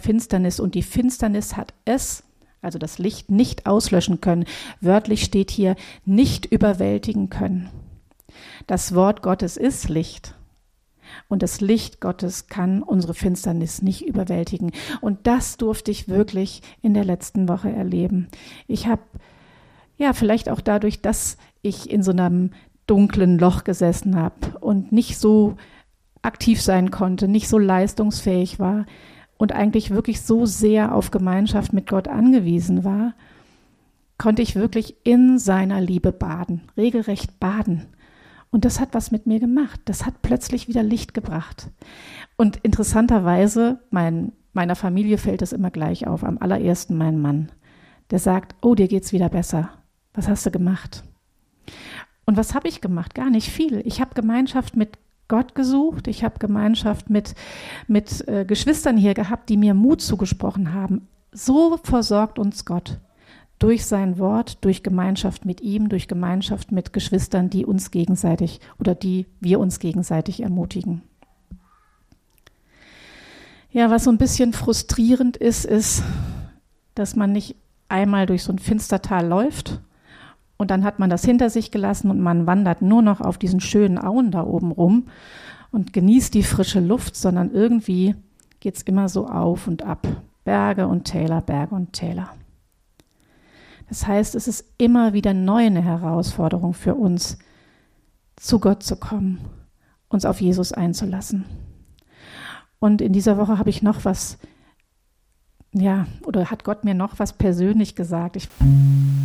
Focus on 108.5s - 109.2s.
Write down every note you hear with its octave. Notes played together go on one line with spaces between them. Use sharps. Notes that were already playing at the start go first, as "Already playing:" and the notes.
C#3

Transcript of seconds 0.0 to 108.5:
Finsternis und die Finsternis hat es, also das Licht, nicht auslöschen können. Wörtlich steht hier, nicht überwältigen können. Das Wort Gottes ist Licht. Und das Licht Gottes kann unsere Finsternis nicht überwältigen. Und das durfte ich wirklich in der letzten Woche erleben. Ich habe ja, vielleicht auch dadurch, dass ich in so einem dunklen Loch gesessen habe und nicht so aktiv sein konnte, nicht so leistungsfähig war und eigentlich wirklich so sehr auf Gemeinschaft mit Gott angewiesen war, konnte ich wirklich in seiner Liebe baden, regelrecht baden. Und das hat was mit mir gemacht. Das hat plötzlich wieder Licht gebracht. Und interessanterweise, mein, meiner Familie fällt es immer gleich auf, am allerersten mein Mann. Der sagt, oh, dir geht's wieder besser. Was hast du gemacht? Und was habe ich gemacht? Gar nicht viel. Ich habe Gemeinschaft mit Gott gesucht. Ich habe Gemeinschaft mit, mit äh, Geschwistern hier gehabt, die mir Mut zugesprochen haben. So versorgt uns Gott. Durch sein Wort, durch Gemeinschaft mit ihm, durch Gemeinschaft mit Geschwistern, die uns gegenseitig oder die wir uns gegenseitig ermutigen. Ja, was so ein bisschen frustrierend ist, ist, dass man nicht einmal durch so ein Finstertal läuft und dann hat man das hinter sich gelassen und man wandert nur noch auf diesen schönen Auen da oben rum und genießt die frische Luft, sondern irgendwie geht es immer so auf und ab. Berge und Täler, Berge und Täler. Das heißt, es ist immer wieder neu eine Herausforderung für uns, zu Gott zu kommen, uns auf Jesus einzulassen. Und in dieser Woche habe ich noch was, ja, oder hat Gott mir noch was persönlich gesagt. Ich